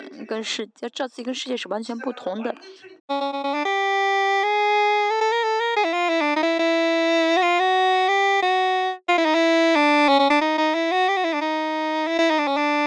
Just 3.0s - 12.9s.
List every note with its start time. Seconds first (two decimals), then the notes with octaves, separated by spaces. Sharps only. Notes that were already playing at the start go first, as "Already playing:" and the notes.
3.10 C#4
3.21 C#4
3.33 C#4
3.44 C#4
3.54 D4
3.65 G4
4.43 G#4
5.10 A4
5.21 A4
5.32 A#4
5.43 A4
5.60 A#4
5.76 G#4
5.84 E4
5.93 F4
6.09 E4
6.21 D4
6.36 D#4
6.43 E4
6.59 E4
7.37 F#4
7.42 F4
7.59 F#4
8.08 G4
8.42 F#4
9.08 F4
9.18 E4
9.25 D#4
9.35 E4
9.75 D4
10.08 C#4
10.20 C#4
10.30 D4
10.41 D#4
10.58 D#4
10.75 E4
10.92 F#4
11.08 G4
11.16 F#4
11.24 E4
11.33 D4
11.41 D#4
12.07 E4
12.19 E4
12.30 D#4
12.39 D4
12.47 C#4
12.57 D4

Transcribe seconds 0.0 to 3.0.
跟世要知道自己跟世界是完全不同的。